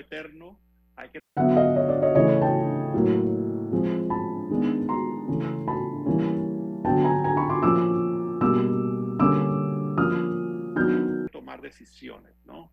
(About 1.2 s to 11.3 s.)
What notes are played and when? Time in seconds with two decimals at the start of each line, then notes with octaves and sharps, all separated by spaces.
1.37 D3 F#3 B3 E5 F#5
1.56 D#5 F5
1.76 C#5 D#5
1.89 D5
2.02 C#5 D#5
2.15 C#3 E3 A3 C#5 D#5
2.42 G5 A5
2.94 A2 F#3 A#3
3.72 F3 G#3 C4
4.10 A5 B5
4.50 D#3 G#3 B3 D4
4.89 A#5 C6
5.28 C#3 E3 A3 C#4
5.68 A5 B5
6.06 E3 G3 A#3 C#4
6.85 D3 F#3 B3 D4 G5 A5
7.04 G#5 A#5
7.24 G#5 A#5
7.37 B5 C#6
7.49 C6 D6
7.62 A#2 F3 A#3 C#4 D6 E6
8.41 B2 G3 A#3 D6 E6
9.20 D3 G3 A#3 C#4 D6 E6
9.98 F3 A#3 C#4 D#6 F6
10.76 D#3 F#3 B3 D4 F6 G6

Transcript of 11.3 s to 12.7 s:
tomar decisiones, ¿no?